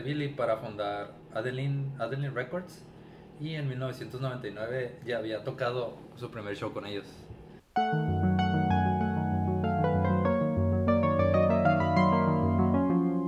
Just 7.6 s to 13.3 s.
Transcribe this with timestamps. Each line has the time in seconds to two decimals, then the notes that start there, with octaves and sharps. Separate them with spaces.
7.76 A3 F#5
7.93 D#3
8.08 F#2
8.23 F#3
8.39 A3 F#5
8.54 D#3
8.70 F#2 G#5
8.85 F#3
9.01 A3 F#5
9.17 D#3
9.32 F#2
9.48 F#3
9.64 A3 F5
9.79 D#3
9.84 B4
9.94 F#2
10.04 C5
10.10 F#3
10.25 A#3 C#5
10.41 D#3
10.57 F#2
10.72 F#3
10.87 A#3 D5
11.03 D#3 C#5
11.19 F#2 D5
11.34 F#3 D#5
11.49 A#3 E5
11.65 D#3 F5
11.80 F#2 B5
11.96 F#3 C6
12.12 A#3
12.27 D#3
12.43 F#2
12.59 F#3
12.74 C#4
12.90 F3